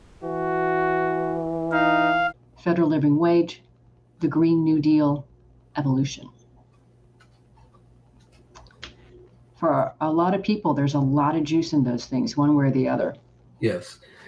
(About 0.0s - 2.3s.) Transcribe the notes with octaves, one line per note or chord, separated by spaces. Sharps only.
E3 F#4
D#4 F5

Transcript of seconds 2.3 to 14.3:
federal living wage, the Green New Deal, evolution. for a lot of people, there's a lot of juice in those things, one way or the other. Yes.